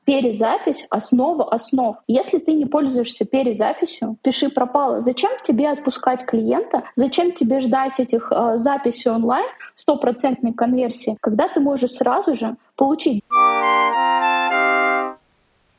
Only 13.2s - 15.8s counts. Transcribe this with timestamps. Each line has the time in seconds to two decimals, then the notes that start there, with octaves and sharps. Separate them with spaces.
13.32 A#3 D4 G4 D6
13.62 C6
13.91 C4 F4 A#5
14.21 A5
14.50 C4 D#4 G4 F5